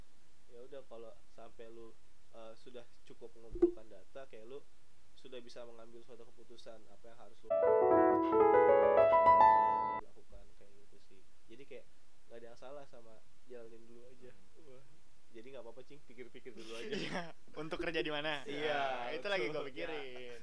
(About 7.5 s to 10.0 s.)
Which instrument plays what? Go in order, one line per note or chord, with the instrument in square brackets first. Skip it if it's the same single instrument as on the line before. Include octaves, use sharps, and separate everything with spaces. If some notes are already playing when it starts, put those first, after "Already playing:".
Already playing: [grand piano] D5 E5
B4
A4
F#4
E4
F#4
E4
A4
G#4
B4
C#5
D5
E5
B5
B5
A5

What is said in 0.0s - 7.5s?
ya udah kalau sampai lu uh, sudah cukup mengumpulkan data kayak lu sudah bisa mengambil suatu keputusan apa yang harus lu